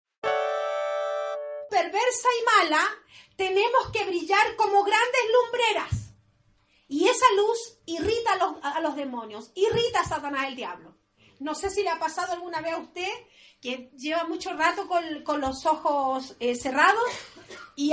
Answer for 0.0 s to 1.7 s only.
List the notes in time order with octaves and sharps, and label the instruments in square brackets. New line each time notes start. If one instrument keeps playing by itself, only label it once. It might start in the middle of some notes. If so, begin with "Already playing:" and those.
[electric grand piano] A4 C#5 F#5 [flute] D5 [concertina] E5 G5 D6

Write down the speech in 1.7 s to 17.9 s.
perversa y mala, tenemos que brillar como grandes lumbreras. Y esa luz irrita a los, demonios, irrita a Satanás el diablo. No sé si le ha pasado alguna vez a usted que lleva mucho rato con, los ojos eh, cerrados y